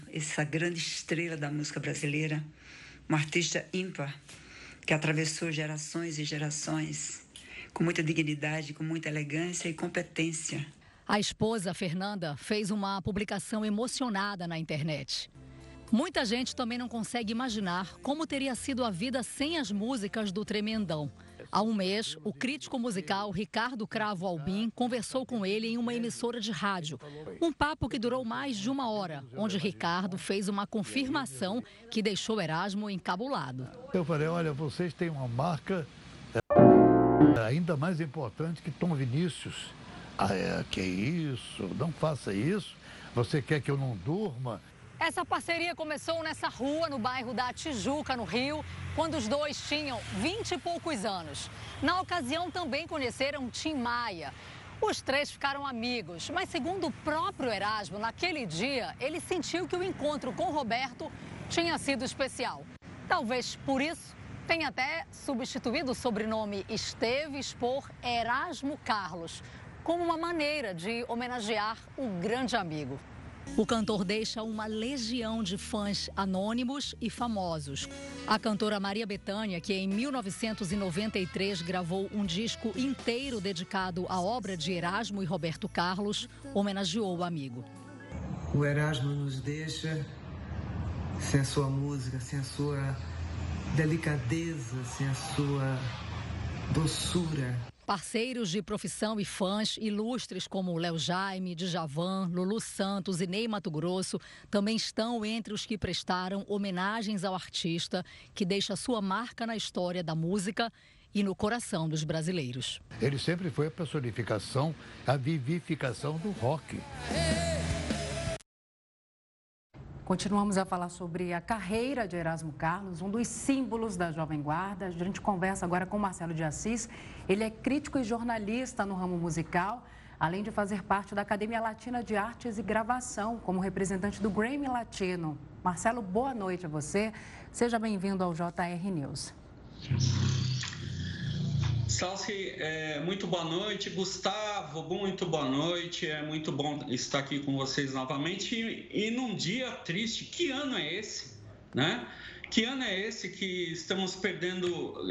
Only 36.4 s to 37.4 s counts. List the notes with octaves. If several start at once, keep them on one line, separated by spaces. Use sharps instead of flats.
D5
B1 B2 A3 C4 F4 C5
D3